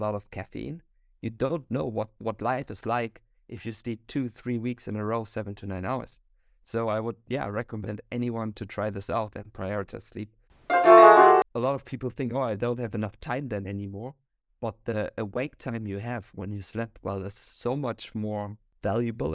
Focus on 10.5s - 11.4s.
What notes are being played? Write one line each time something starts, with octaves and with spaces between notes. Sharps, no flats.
C5 F5
F3 A3 A4 A5
G#3 A#5
F#4 G4 A4